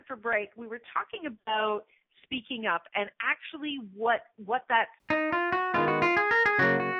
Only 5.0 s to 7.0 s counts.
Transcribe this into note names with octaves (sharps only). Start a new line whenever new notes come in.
D#4
F4
F#4
D#3 G#3 B3 F4
F#4
F4
G#4
A#4
G#4
C#3 F#3 A#3 F#4
F#4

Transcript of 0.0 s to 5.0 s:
for break, we were talking about speaking up and actually what what that's